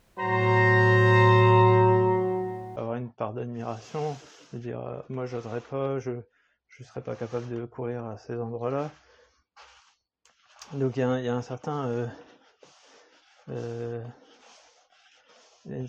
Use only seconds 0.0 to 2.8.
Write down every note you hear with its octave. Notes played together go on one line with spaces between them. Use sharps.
A2 F#3 C5 A#5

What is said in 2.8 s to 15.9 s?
avoir une part d'admiration, de dire, euh, moi, j'oserais pas, je, je serais pas capable de courir à ces endroits-là. Donc il y, a un certain euh, euh, une